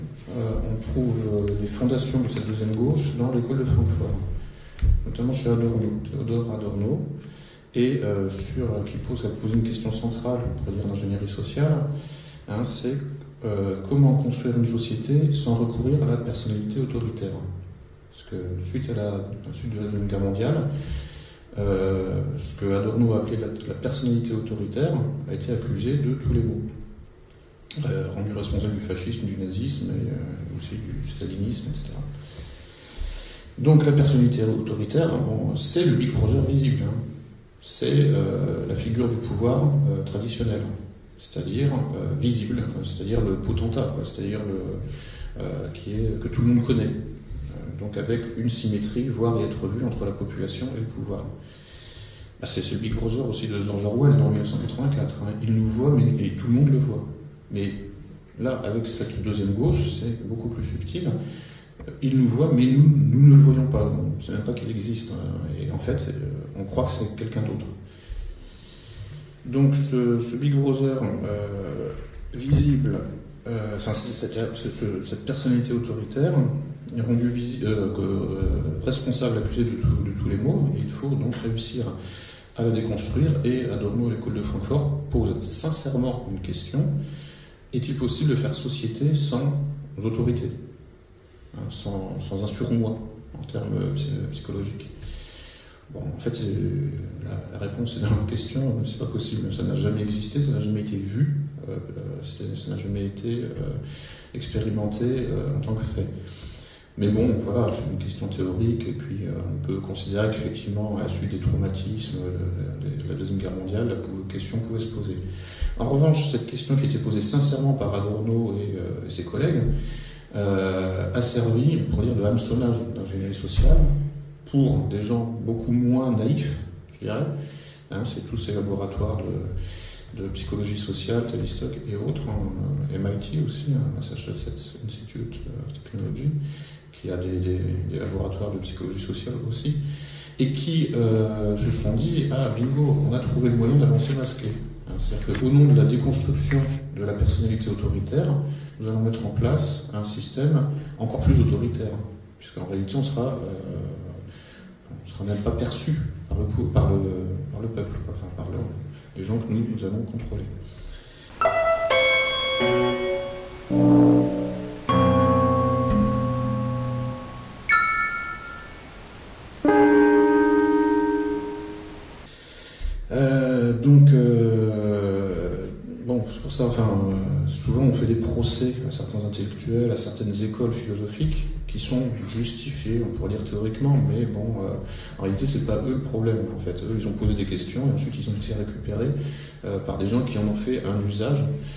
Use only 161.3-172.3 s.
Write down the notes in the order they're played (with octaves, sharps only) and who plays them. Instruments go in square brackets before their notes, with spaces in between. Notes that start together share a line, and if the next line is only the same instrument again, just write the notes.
[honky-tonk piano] E5 E6
[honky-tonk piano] C5 [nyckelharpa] C#6
[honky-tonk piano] B2 [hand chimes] F#4 C#5
[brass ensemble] B1 D4
[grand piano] F#2 C4 C5 [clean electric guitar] B2 [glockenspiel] C#6
[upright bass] G#3
[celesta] E6 F6 A6 C#7
[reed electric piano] D4 G#4 [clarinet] D#4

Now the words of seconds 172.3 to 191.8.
Euh, donc, euh, bon, c'est pour ça, enfin, souvent on fait des procès à certains intellectuels, à certaines écoles philosophiques, qui sont justifiés, on pourrait dire théoriquement, mais bon, euh, en réalité, c'est pas eux le problème, en fait. Eux, ils ont posé des questions et ensuite ils ont été récupérés euh, par des gens qui en ont fait un usage,